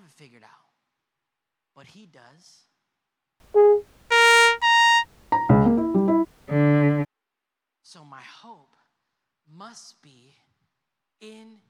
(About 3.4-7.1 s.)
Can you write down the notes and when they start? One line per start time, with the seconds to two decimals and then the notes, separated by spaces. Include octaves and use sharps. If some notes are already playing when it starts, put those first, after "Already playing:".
3.55 G#4
4.12 A#4
4.63 A#5
5.32 A#5
5.49 C#2
5.65 A#3
5.77 E4
5.94 G3
6.08 E4
6.50 D3